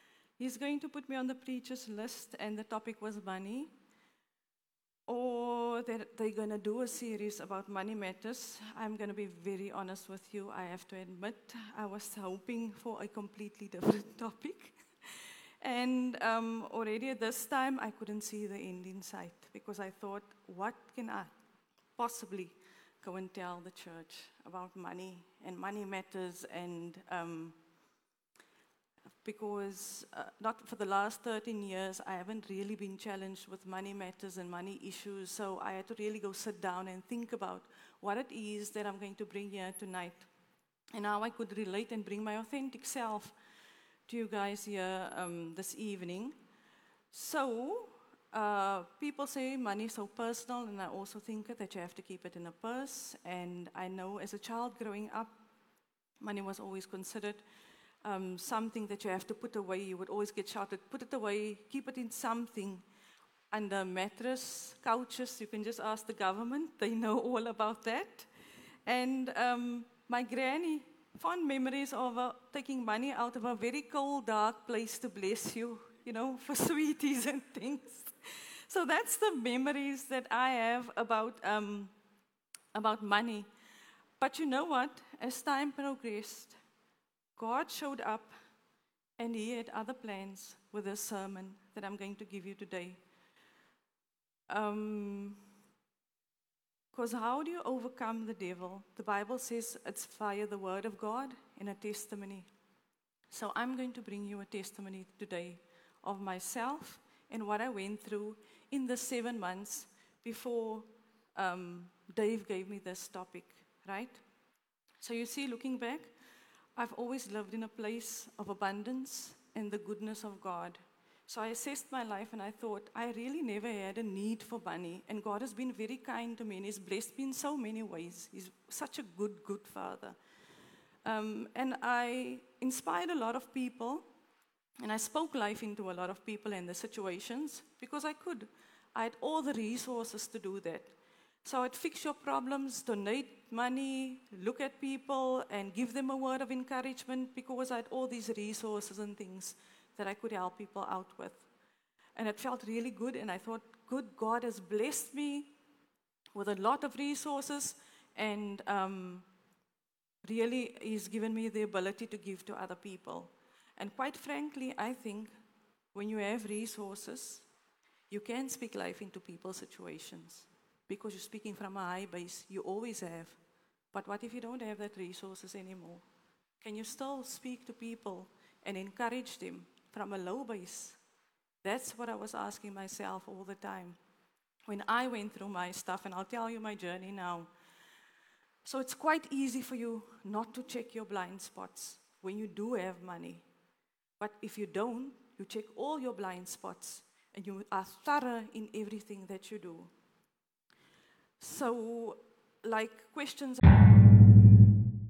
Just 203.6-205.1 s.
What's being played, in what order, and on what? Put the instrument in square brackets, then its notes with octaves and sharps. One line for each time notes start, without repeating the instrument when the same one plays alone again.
[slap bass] A#1 E2 G#2 G3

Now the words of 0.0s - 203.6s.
he's going to put me on the preacher's list and the topic was money, or that they're going to do a series about money matters, I'm going to be very honest with you. I have to admit, I was hoping for a completely different topic. And um, already at this time, I couldn't see the end in sight because I thought, what can I possibly go and tell the church about money and money matters? And um, because uh, not for the last 13 years, I haven't really been challenged with money matters and money issues. So I had to really go sit down and think about what it is that I'm going to bring here tonight and how I could relate and bring my authentic self to you guys here um, this evening. So, uh, people say money is so personal, and I also think that you have to keep it in a purse. And I know as a child growing up, money was always considered um, something that you have to put away. You would always get shouted, put it away, keep it in something. Under mattress, couches, you can just ask the government, they know all about that. And um, my granny fond memories of uh, taking money out of a very cold, dark place to bless you, you know, for sweeties and things. So that's the memories that I have about, um, about money. But you know what? As time progressed, God showed up and He had other plans with this sermon that I'm going to give you today. Um, because how do you overcome the devil? The Bible says it's via the word of God in a testimony. So I'm going to bring you a testimony today of myself and what I went through in the seven months before um, Dave gave me this topic, right? So you see, looking back, I've always lived in a place of abundance and the goodness of God. So I assessed my life and I thought, I really never had a need for money. And God has been very kind to me and He's blessed me in so many ways. He's such a good, good Father. Um, and I inspired a lot of people and I spoke life into a lot of people and the situations because I could. I had all the resources to do that. So I'd fix your problems, donate money, look at people, and give them a word of encouragement because I had all these resources and things that I could help people out with. And it felt really good, and I thought, good, God has blessed me with a lot of resources, and um, really, He's given me the ability to give to other people. And quite frankly, I think when you have resources, you can speak life into people's situations because you're speaking from a high base. You always have. But what if you don't have that resources anymore? Can you still speak to people and encourage them from a low base. That's what I was asking myself all the time when I went through my stuff, and I'll tell you my journey now. So it's quite easy for you not to check your blind spots when you do have money. But if you don't, you check all your blind spots and you are thorough in everything that you do. So, like questions